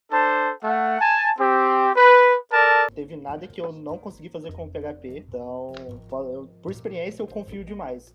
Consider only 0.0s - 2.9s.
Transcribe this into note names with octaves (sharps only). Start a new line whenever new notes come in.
D4 A4 C5 A5
A3 F#5
G#5 A5
C4 G4
B4
A4 A#4 D5 A5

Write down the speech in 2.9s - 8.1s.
Teve nada que eu não consegui fazer com o PHP. Então, eu, por experiência, eu confio demais.